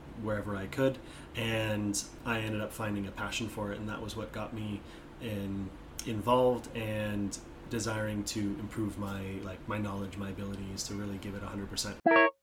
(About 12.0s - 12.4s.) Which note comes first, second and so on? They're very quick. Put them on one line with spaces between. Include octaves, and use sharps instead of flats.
E4 A#4 C#5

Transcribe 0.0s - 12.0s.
wherever I could, and I ended up finding a passion for it, and that was what got me in involved and desiring to improve my like my knowledge, my abilities to really give it 100%.